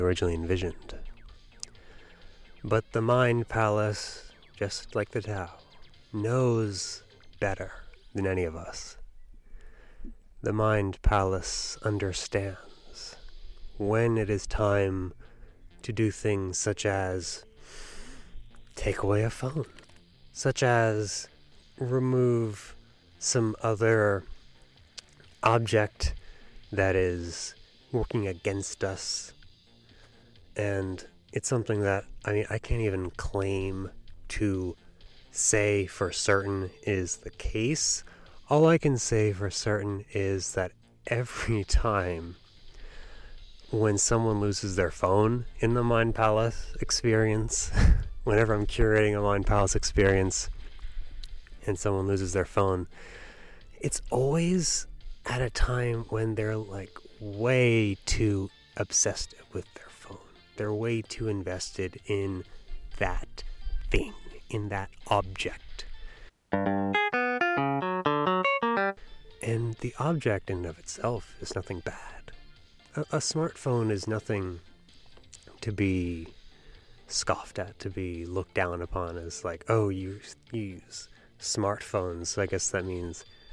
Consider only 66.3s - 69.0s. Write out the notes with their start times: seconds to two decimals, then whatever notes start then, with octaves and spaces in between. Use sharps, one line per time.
66.53 G2
66.66 G2
66.95 G#4
67.14 B3
67.41 F4
67.58 C#3
67.82 F#3
68.06 D3
68.27 F#3
68.45 C#5
68.63 A#3
68.77 G3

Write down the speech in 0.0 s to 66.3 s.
originally envisioned. But the Mind Palace, just like the Tao, knows better than any of us. The Mind Palace understands when it is time to do things such as take away a phone, such as remove some other object that is working against us. And it's something that, I mean, I can't even claim to say for certain is the case. All I can say for certain is that every time when someone loses their phone in the Mind Palace experience, whenever I'm curating a Mind Palace experience and someone loses their phone, it's always at a time when they're like way too obsessed with their phone. They're way too invested in that thing, in that object.